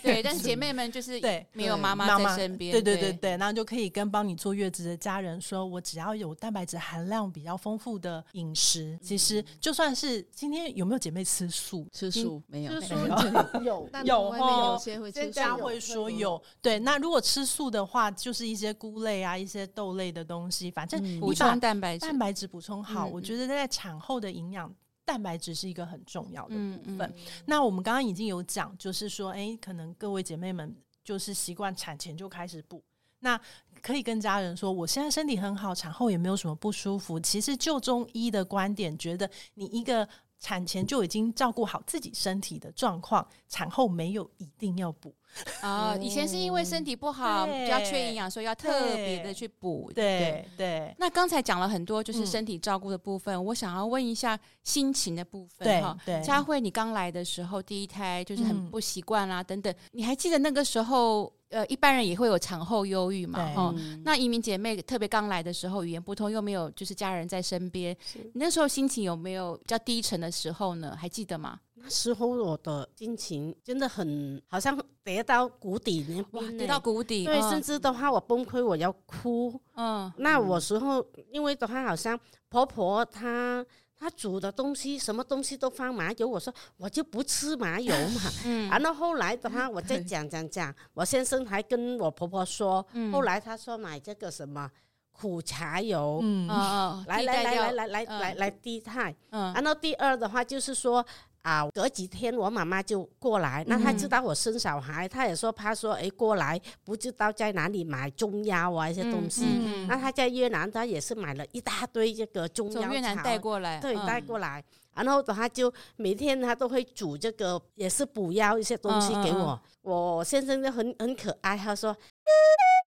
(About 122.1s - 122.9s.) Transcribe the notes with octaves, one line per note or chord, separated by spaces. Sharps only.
D#5
G#5
F#5